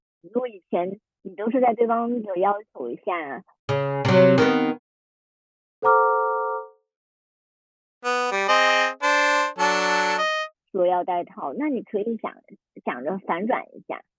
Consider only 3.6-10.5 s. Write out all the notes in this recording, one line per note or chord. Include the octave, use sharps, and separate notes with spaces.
C#3
C3 F#3
D#3 B3
A4 C5 F#5 A#5 D6 F6
B3
G3
C4 G#4 D#5
D4 C5
F#3 D4 A4
D#5